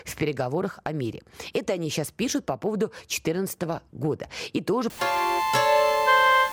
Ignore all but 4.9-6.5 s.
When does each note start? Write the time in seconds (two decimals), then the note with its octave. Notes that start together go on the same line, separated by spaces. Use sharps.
5.01 F4 G4 C#5 A5 C6
5.53 A4 C#5 D5
6.07 C5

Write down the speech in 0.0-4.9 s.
в переговорах о мире. Это они сейчас пишут по поводу 2014 года. И тоже